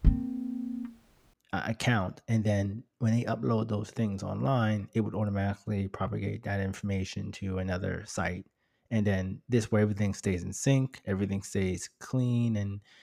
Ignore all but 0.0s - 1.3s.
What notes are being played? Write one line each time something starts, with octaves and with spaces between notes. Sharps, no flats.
A#3 C4